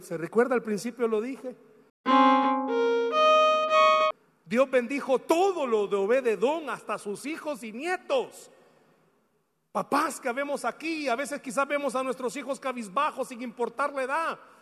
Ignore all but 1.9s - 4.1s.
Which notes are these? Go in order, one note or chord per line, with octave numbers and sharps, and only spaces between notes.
C4 C#4
A#4
D#5
D#5 C#6